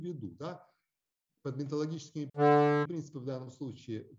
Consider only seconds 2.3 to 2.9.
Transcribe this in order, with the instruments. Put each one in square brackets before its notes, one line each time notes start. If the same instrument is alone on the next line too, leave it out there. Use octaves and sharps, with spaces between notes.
[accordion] D3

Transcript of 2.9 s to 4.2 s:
принципами в данном случае